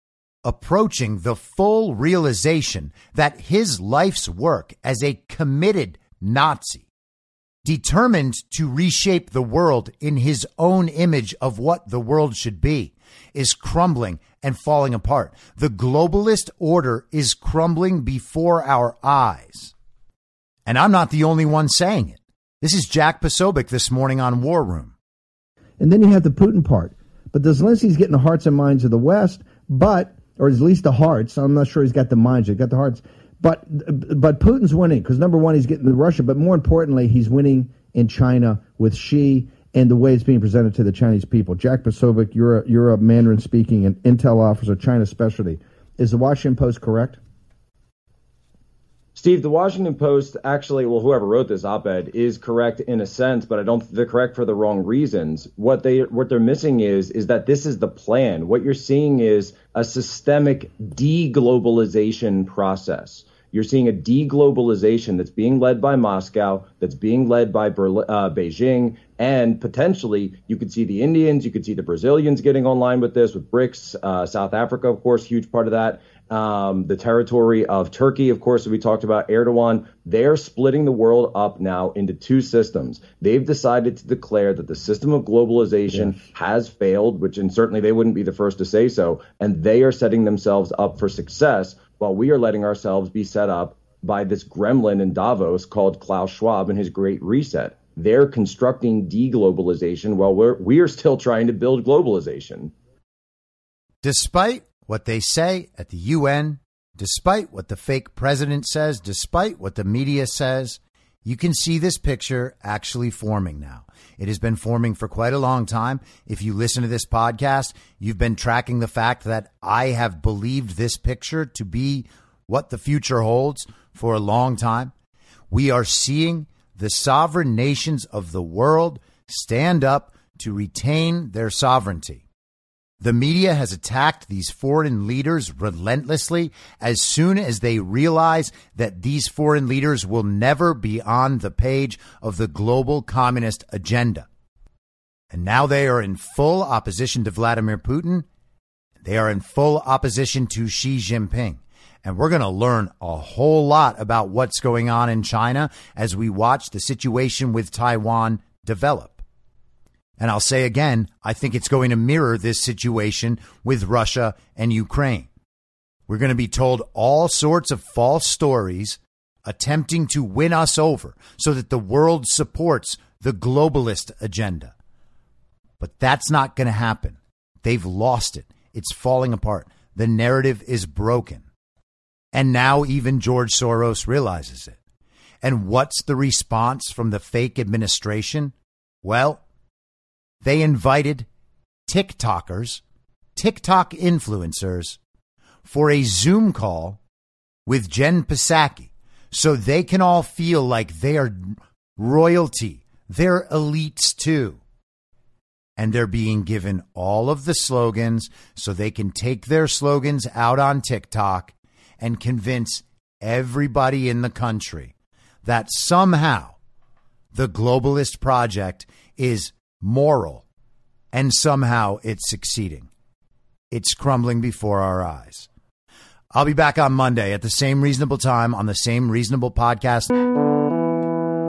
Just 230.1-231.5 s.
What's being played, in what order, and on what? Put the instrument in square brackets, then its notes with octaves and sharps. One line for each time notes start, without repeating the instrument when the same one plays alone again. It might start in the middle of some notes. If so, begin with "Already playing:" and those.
Already playing: [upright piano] B3
[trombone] D3
E3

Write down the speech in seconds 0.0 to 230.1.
approaching the full realization that his life's work as a committed Nazi, determined to reshape the world in his own image of what the world should be, is crumbling and falling apart. The globalist order is crumbling before our eyes. And I'm not the only one saying it. This is Jack Posobiec this morning on War Room. And then you have the Putin part. But the Zelensky's getting the hearts and minds of the West, but or at least the hearts. I'm not sure he's got the minds. He's got the hearts. But but Putin's winning because number one, he's getting the Russia, but more importantly, he's winning in China with Xi and the way it's being presented to the Chinese people. Jack Posobiec, you're a, you're a Mandarin speaking and intel officer, China specialty. Is the Washington Post correct? Steve, the Washington Post actually, well, whoever wrote this op-ed is correct in a sense, but I don't. They're correct for the wrong reasons. What they what they're missing is is that this is the plan. What you're seeing is a systemic deglobalization process. You're seeing a deglobalization that's being led by Moscow, that's being led by Berlin, uh, Beijing, and potentially you could see the Indians, you could see the Brazilians getting online with this, with BRICS, uh, South Africa, of course, huge part of that. Um, the territory of Turkey, of course, we talked about Erdogan. They're splitting the world up now into two systems. They've decided to declare that the system of globalization yes. has failed, which, and certainly they wouldn't be the first to say so. And they are setting themselves up for success while we are letting ourselves be set up by this gremlin in Davos called Klaus Schwab and his Great Reset. They're constructing deglobalization while we're, we're still trying to build globalization. Despite what they say at the UN, despite what the fake president says, despite what the media says, you can see this picture actually forming now. It has been forming for quite a long time. If you listen to this podcast, you've been tracking the fact that I have believed this picture to be what the future holds for a long time. We are seeing the sovereign nations of the world stand up to retain their sovereignty. The media has attacked these foreign leaders relentlessly as soon as they realize that these foreign leaders will never be on the page of the global communist agenda. And now they are in full opposition to Vladimir Putin. They are in full opposition to Xi Jinping. And we're going to learn a whole lot about what's going on in China as we watch the situation with Taiwan develop. And I'll say again, I think it's going to mirror this situation with Russia and Ukraine. We're going to be told all sorts of false stories attempting to win us over so that the world supports the globalist agenda. But that's not going to happen. They've lost it. It's falling apart. The narrative is broken. And now even George Soros realizes it. And what's the response from the fake administration? Well, they invited TikTokers, TikTok influencers, for a Zoom call with Jen Psaki so they can all feel like they are royalty. They're elites too. And they're being given all of the slogans so they can take their slogans out on TikTok and convince everybody in the country that somehow the globalist project is moral, and somehow it's succeeding. It's crumbling before our eyes. I'll be back on Monday at the same reasonable time on the same reasonable podcast